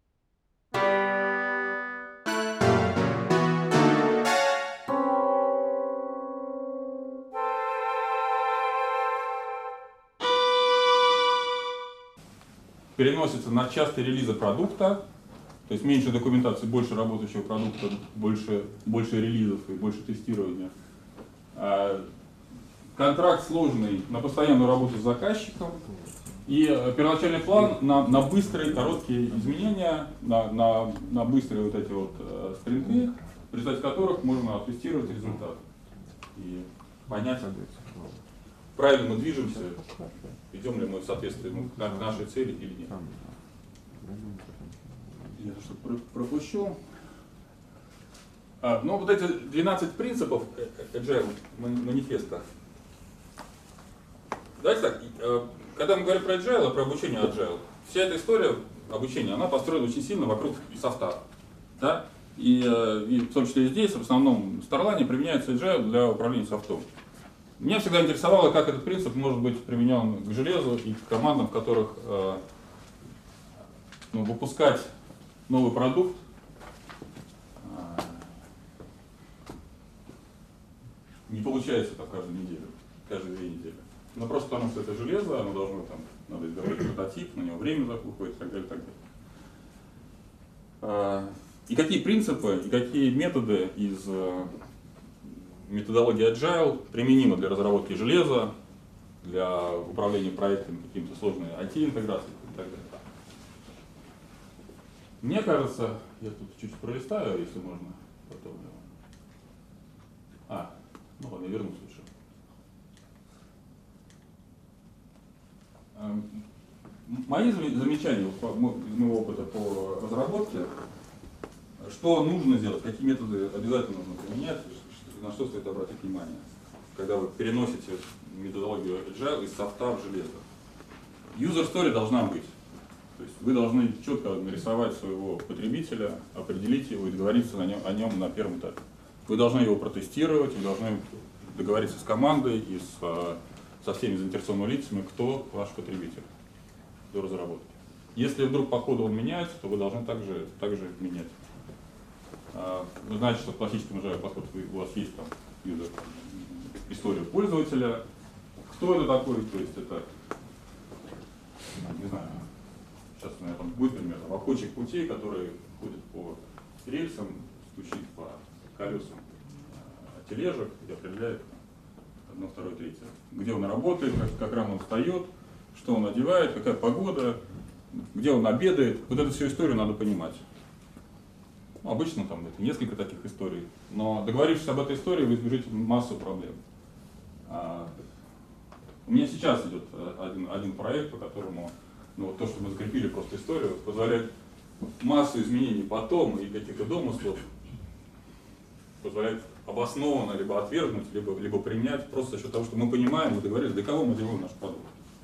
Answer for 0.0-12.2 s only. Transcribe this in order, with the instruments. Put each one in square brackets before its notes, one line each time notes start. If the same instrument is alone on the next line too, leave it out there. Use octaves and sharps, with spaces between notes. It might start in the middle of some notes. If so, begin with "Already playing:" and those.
[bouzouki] G3 [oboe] B3
[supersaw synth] A3 E4 F#6
F#2 A#2 G3 A3 F5
A#2 C#3 F#3
E3 B3 F#4
D3 A3 A#3 D#4 F#4 A4
C#5 F5 F#5 G#5 A5 A#6
[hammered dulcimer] C4 C#4 G4 B4
[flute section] A4 B4 C5 G5
[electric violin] B4 D6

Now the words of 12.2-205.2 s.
переносится на частые релизы продукта, то есть меньше документации, больше работающего продукта, больше, больше релизов и больше тестирования. А контракт сложный на постоянную работу с заказчиком, и э, первоначальный план на, на быстрые, короткие изменения, на, на, на быстрые вот эти вот э, спринты, в результате которых можно оттестировать результат и понять, правильно мы движемся, идем ли мы в соответствии ну, к нашей цели или нет. Я что про пропущу. А, ну, вот эти 12 принципов э, э, Agile манифеста. Давайте так, когда мы говорим про agile, про обучение agile, вся эта история обучения, она построена очень сильно вокруг софта. Да? И, э, и в том числе и здесь, в основном в Starline применяется agile для управления софтом. Меня всегда интересовало, как этот принцип может быть применен к железу и к командам, в которых э, ну, выпускать новый продукт э, не получается так каждую неделю, каждые две недели. Ну просто потому что это железо, оно должно там, надо изготовить прототип, на него время уходит и так далее, так далее. А, и какие принципы и какие методы из э, методологии Agile применимы для разработки железа, для управления проектами, какими-то сложными IT-интеграцией и так далее. Мне кажется, я тут чуть пролистаю, если можно, потом. А, ну ладно, я вернусь лучше. Эм, мои замечания из моего опыта по разработке, что нужно сделать, какие методы обязательно нужно применять, на что стоит обратить внимание, когда вы переносите методологию Agile из софта в железо. User story должна быть. То есть вы должны четко нарисовать своего потребителя, определить его и договориться на нем, о нем на первом этапе. Вы должны его протестировать, вы должны договориться с командой и с э, со всеми заинтересованными лицами, кто ваш потребитель до разработки. Если вдруг по ходу он меняется, то вы должны также, также менять. А, вы знаете, что в классическом Java подход у вас есть там user, история пользователя, кто это такой, то есть это, не знаю, сейчас у меня там будет пример, там, обходчик путей, который ходит по рельсам, стучит по колесам а, тележек и определяет одно, второе, третье. Где он работает, как, как рано он встает, что он одевает, какая погода, где он обедает. Вот эту всю историю надо понимать. Ну, обычно там это несколько таких историй, но договорившись об этой истории, вы избежите массу проблем. А, у меня сейчас идет э, один, один проект, по которому ну, вот то, что мы закрепили просто историю, позволяет массу изменений потом и каких-то домыслов позволяет обоснованно либо отвергнуть, либо, либо принять, просто за счет того, что мы понимаем, мы договорились, для кого мы делаем наш продукт.